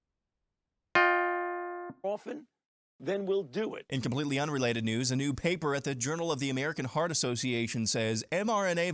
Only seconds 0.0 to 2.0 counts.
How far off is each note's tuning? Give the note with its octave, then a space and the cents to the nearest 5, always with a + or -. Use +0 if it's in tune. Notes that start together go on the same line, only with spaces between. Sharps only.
F4 +15 D#5 -10 G5 +0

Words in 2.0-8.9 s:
often, then we'll do it. In completely unrelated news, a new paper at the Journal of the American Heart Association says mRNA